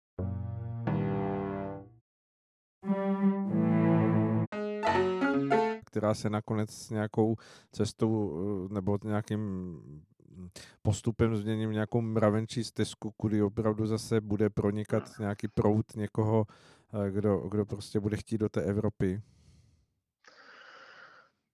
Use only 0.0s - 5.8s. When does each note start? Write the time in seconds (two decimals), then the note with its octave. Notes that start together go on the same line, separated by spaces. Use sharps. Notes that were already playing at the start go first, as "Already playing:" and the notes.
0.19 F#2 A#2
0.87 C2 G2 D#3
2.88 G3
3.48 A2 E3
4.52 G#3
4.83 F#1 E5 A5
4.95 F#3
5.21 C#4 G#4 F6
5.34 C#3
5.51 A3 A4 F5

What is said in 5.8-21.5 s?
která se nakonec s nějakou cestou eh, nebo nějakým postupem změním nějakou mravenčí stezku, kudy opravdu zase bude pronikat nějaký prout někoho, eh, kdo, kdo prostě bude chtít do té Evropy?